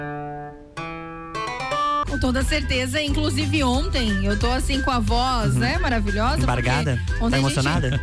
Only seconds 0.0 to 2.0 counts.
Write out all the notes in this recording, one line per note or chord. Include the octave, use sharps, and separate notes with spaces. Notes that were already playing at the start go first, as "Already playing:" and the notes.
Already playing: D3
E3
A3
B3
C4
D4